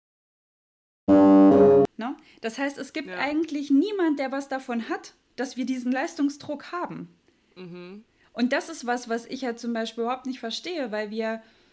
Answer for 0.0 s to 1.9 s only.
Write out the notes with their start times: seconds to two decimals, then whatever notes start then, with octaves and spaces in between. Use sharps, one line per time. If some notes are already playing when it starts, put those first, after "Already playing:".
1.08 G2
1.50 C#3